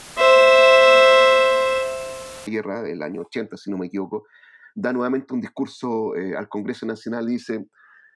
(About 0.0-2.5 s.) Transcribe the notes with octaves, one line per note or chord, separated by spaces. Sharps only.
C5 E5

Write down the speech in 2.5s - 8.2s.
guerra, el año 80, si no me equivoco, da nuevamente un discurso al Congreso Nacional y dice,